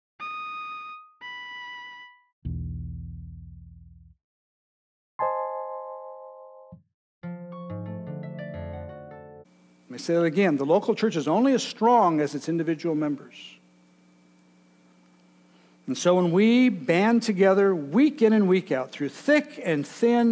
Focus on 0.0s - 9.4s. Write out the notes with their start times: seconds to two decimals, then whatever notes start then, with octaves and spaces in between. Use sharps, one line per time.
0.20 D#6
1.22 B5
2.45 B1 E2
5.19 C5 D#5 G#5 A5 C6
7.23 F3
7.52 C#6
7.69 G#2
7.86 A3
8.06 D3
8.23 E5
8.38 D5
8.54 F2
8.73 F#5
8.89 F#4
9.11 A4